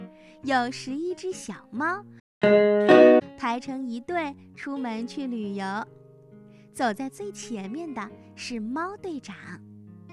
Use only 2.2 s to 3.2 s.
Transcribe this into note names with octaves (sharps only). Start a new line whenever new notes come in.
G#3
B3 D#4 F#4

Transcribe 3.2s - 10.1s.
排成一队出门去旅游。走在最前面的是猫队长。